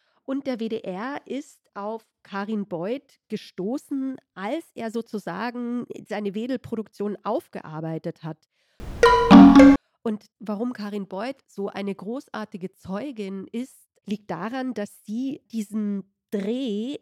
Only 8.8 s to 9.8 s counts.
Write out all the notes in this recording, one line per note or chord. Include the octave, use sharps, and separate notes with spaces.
A#4 B5
G3 A#3 C#4
C#4 C5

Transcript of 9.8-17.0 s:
Und warum Karin Beuth so eine großartige Zeugin ist, liegt daran, dass sie diesen Dreh